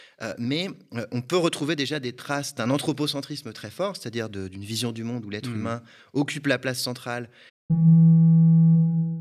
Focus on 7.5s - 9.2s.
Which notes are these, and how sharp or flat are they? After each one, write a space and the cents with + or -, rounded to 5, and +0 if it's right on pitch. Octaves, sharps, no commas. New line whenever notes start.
E3 -10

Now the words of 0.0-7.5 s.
euh, mais on peut retrouver déjà des traces d'un anthropocentrisme très fort, c'est-à-dire d'une vision du monde où l'être mmh. humain occupe la place centrale